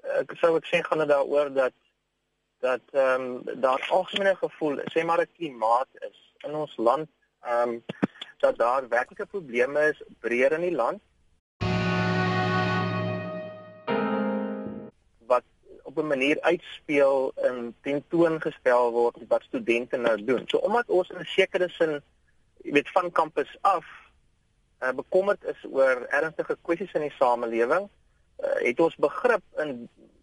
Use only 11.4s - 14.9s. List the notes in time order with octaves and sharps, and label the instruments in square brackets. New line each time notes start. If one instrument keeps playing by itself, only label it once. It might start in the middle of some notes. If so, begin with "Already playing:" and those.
[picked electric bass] A2 F3 F#3 [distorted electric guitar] D4 G#4 [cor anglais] F#4 [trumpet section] D#5
[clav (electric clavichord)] G#3 A3 C4 A#4 D#5